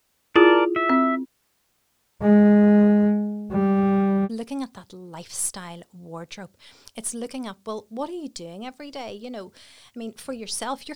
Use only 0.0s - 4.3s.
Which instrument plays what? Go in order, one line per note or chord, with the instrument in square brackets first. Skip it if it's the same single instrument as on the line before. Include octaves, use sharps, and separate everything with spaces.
[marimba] E4 F4 G#4 [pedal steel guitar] A#4 D5 A5
[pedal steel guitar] E5
[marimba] C4
[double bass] G#3
G3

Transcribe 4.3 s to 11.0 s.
looking at that lifestyle wardrobe. It's looking at, well, what are you doing every day? You know, I mean, for yourself, you're